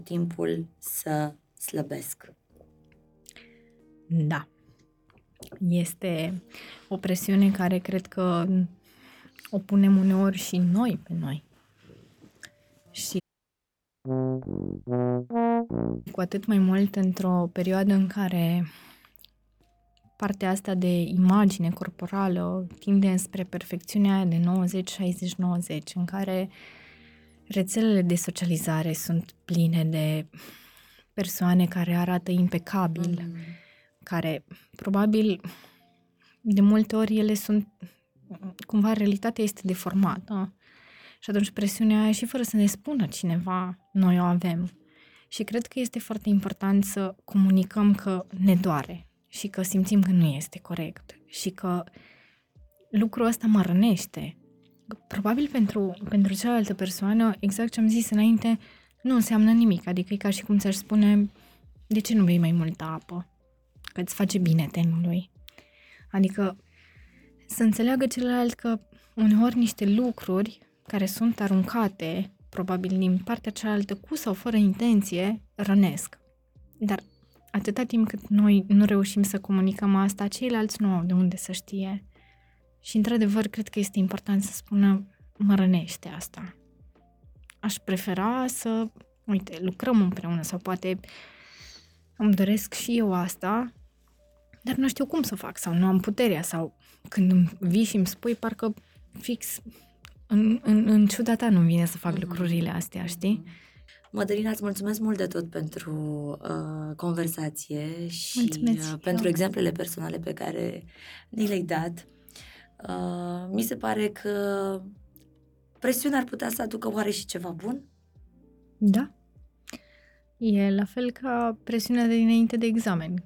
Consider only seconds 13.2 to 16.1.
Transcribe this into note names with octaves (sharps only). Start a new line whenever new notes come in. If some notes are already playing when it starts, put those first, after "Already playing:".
C3
F#1
B2
A#3
A#1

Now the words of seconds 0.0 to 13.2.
timpul să slăbesc. Da. Este o presiune care cred că o punem uneori și noi pe noi. Și